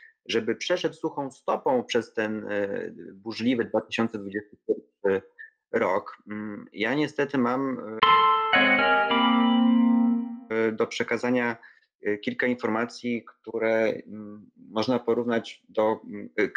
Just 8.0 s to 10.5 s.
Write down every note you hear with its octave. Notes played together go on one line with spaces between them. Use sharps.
A4 C6
G#3 C4 C#5 D#5 F#5
G4 A#4 D#5 G#5 F6
A#3 C4 B5 D6